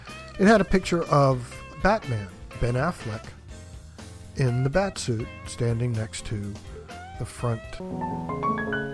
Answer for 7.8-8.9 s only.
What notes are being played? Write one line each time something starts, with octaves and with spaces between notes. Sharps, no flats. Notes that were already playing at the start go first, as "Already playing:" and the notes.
Already playing: F#3
E2
A5
E2
C#3 C6
A3 C#6
G#6
C#3
F#6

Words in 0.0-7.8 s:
it had a picture of Batman, Ben Affleck, in the Batsuit, standing next to the front